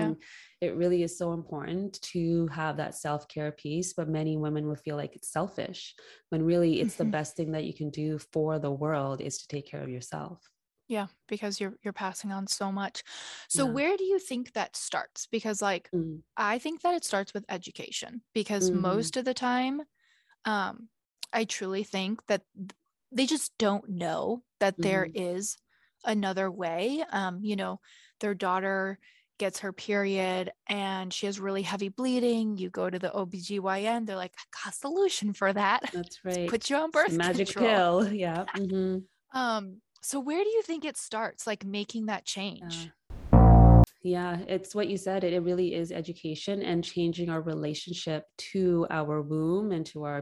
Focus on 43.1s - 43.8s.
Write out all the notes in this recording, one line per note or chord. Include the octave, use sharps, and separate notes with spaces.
A#1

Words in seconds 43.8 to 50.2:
Yeah, it's what you said. It, it really is education and changing our relationship to our womb and to our